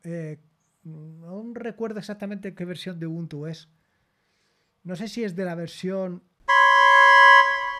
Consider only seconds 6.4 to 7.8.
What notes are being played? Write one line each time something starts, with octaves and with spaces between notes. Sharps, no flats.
C#5 B5 C6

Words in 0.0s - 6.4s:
Eh, no recuerdo exactamente qué versión de Ubuntu es. No sé si es de la versión